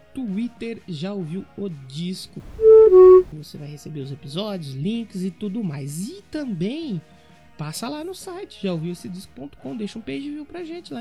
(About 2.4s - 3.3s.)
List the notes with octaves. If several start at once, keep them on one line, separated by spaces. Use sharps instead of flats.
A4
F#4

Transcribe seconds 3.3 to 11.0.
Você vai receber os episódios, links e tudo mais. E também passa lá no site, já ouviu esse disco.com, deixa um page view pra gente lá,